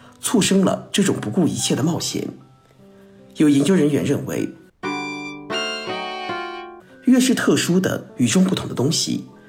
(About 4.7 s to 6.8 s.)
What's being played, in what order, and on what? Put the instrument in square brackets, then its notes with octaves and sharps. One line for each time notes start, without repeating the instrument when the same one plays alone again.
[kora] D3 G3 F#4 [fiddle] D6
[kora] A3 D#4 F#4 [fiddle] C5 F6
[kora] F#3 D#4 [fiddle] F#4 G5
[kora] F4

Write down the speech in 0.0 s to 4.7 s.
促生了这种不顾一切的冒险。有研究人员认为，